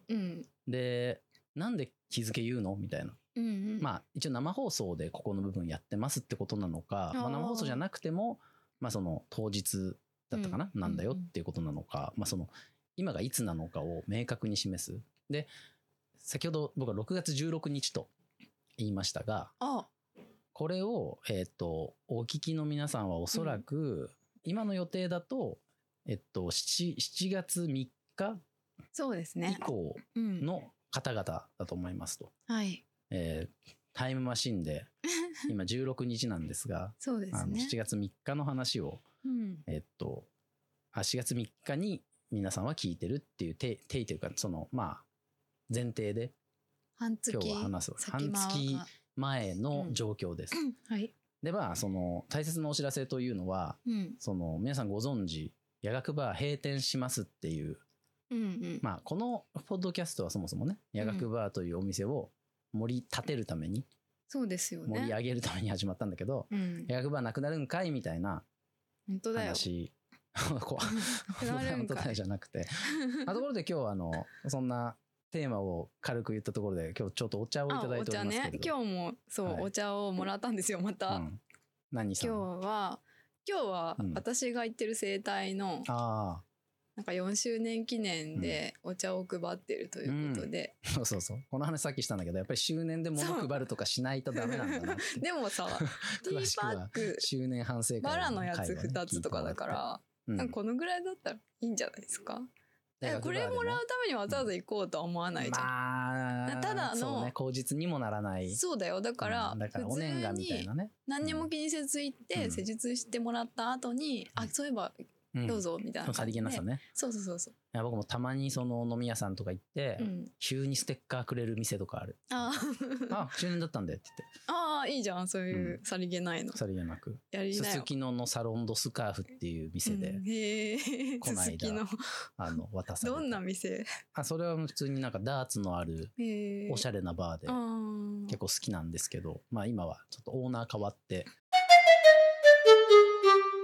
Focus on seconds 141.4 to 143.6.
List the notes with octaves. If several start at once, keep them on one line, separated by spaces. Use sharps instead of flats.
F#5
F5
E5
D#5
D5
A4
G#4
G4